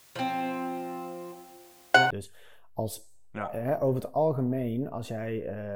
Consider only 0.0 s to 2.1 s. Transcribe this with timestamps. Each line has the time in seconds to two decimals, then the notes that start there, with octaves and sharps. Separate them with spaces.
0.16 F3 C4
1.94 C3 F#5